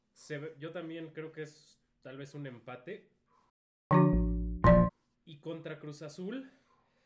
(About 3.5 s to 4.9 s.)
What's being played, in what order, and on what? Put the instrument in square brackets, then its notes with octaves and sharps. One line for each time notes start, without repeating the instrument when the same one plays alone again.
[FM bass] D3 [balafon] F3 D4 F#4
[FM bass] A1
[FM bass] D1 [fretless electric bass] A#1 F3 [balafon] E3 D5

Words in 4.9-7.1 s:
Y contra Cruz Azul,